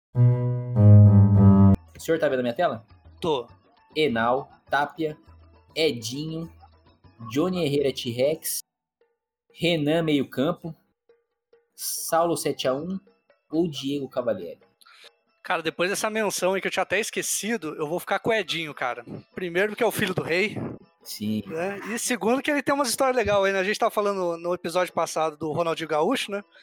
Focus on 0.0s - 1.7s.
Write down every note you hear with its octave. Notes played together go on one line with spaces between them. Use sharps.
B2
G#2
G2
G2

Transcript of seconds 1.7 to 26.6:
O senhor tá vendo a minha tela? Tô. Enal, Tapia, Edinho, Johnny Herrera T-Rex, Renan meio campo, Saulo 7x1 ou Diego Cavalieri. Cara, depois dessa menção aí que eu tinha até esquecido, eu vou ficar com o Edinho, cara. Primeiro porque é o filho do rei, Sim, né? E segundo que ele tem umas histórias legais aí, né? A gente tava falando no episódio passado do Ronaldinho Gaúcho, né?